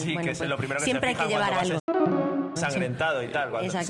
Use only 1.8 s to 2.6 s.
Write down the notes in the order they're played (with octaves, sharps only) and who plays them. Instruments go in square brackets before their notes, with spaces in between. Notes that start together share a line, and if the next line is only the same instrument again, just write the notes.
[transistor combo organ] E4
F#4
D#4
F3
C#4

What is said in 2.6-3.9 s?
sí. ensangrentado y tal. cuando- Exacto.